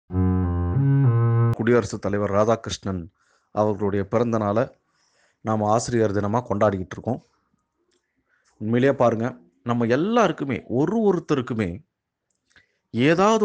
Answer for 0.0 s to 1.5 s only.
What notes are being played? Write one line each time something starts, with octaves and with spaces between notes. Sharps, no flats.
F#2
F2
C#3
A#2